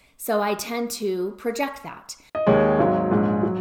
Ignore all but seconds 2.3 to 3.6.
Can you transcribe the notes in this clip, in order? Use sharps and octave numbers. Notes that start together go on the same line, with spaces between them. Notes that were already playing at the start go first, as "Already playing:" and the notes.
D#5
D#2 D#3 G#3 C#5
G#1 G#2 F#3
A#1 G#2 G#3
F#3